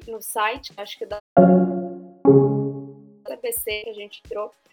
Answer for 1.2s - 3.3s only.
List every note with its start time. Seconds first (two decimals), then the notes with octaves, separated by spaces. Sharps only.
1.37 F#3 C#4 F4
2.25 C#3 G#3 C#4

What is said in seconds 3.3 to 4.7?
CBC que a gente entrou,